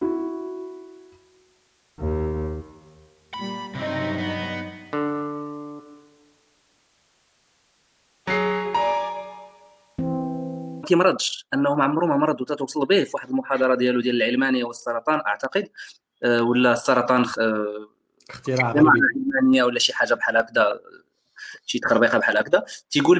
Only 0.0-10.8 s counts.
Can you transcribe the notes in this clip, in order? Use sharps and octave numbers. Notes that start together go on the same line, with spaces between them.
E4 F#4
D#2
A#2 G3 B5
G2 C3 F#3 C4 D#4
B3
D3
F#3 G#4 C7
D5 G#5 A#5
E3 C4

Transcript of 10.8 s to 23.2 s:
كيمرضش أنه ما عمره ما مرض وتتوصل به في واحد المحاضرة ديالو ديال العلمانية والسرطان أعتقد آه، ولا السرطان آه، اختراع علمانية ولا شي حاجة بحال هكذا شي تخربيقة بحال هكذا. تيقول